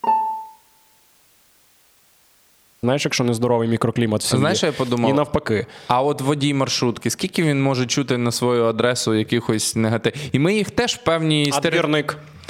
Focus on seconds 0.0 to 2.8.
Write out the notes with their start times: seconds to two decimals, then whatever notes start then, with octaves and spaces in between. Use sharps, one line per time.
0.04 A5 A#5